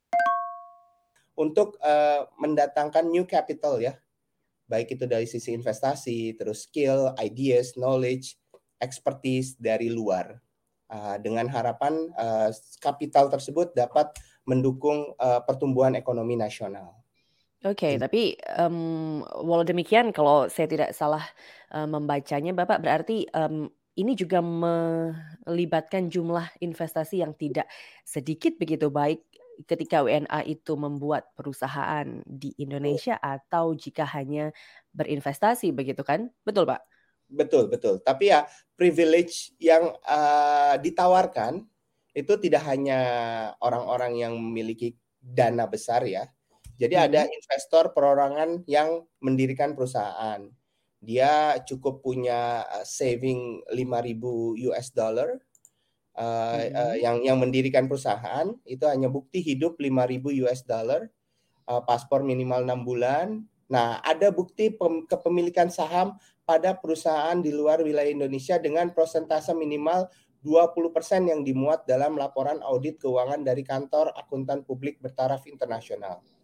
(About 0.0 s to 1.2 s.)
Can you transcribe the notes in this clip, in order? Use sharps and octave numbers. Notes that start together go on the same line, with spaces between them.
F5
G6
C#6